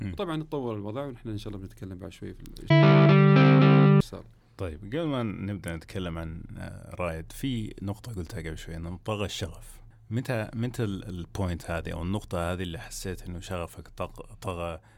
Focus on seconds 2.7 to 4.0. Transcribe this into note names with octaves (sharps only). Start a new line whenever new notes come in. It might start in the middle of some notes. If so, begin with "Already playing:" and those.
Already playing: D3 E4
G3
G3
C4
G3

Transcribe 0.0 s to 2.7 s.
طبعا تطور الوضع ونحن إن شاء الله بنتكلم بعد شوي في إيش